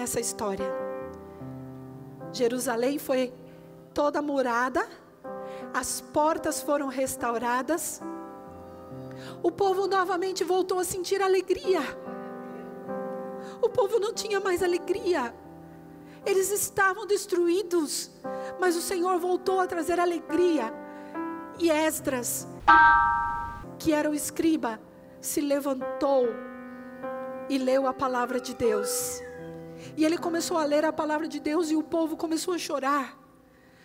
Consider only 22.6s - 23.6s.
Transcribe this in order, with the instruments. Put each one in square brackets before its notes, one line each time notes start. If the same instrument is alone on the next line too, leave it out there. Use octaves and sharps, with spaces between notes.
[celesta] G#5 A#5 D6 E6 G6